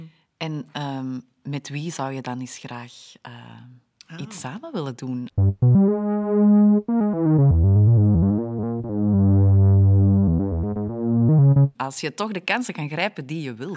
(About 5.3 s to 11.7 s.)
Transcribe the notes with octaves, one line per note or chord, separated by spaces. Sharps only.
G2
B2
G3
G#3
A#3
G#3
E3
D#3
C#3
E2
G2
G#2
A#2
G#2
E2
G2
G#2
A#2
G#2
A#2
A#2
G#2
G2
E2
G2
E2
G#2
G#2
A#2
D#3
C#3
C#3